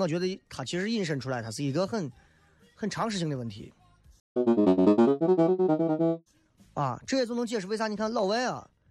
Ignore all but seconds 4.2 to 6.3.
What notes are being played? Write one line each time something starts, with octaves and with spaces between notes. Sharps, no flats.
B2
A#2
G#2
F#2
F#2
G#2
A#2
C#3
E3
F#3
E3
F#3
F#3
D#3
E3
D#3
E3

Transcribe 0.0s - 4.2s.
我觉得他其实引申出来，他是一个很。很常识性的问题，